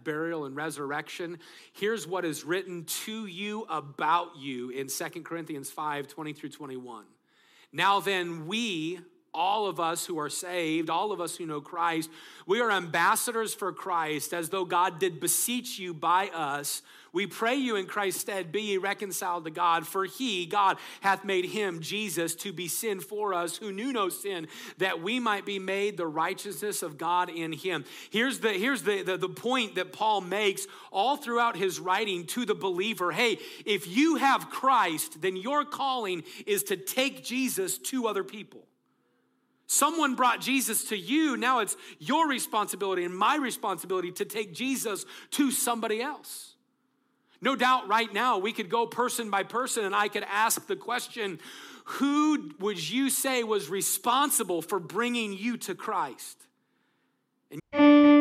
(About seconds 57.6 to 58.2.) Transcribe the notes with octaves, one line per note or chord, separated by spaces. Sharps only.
D4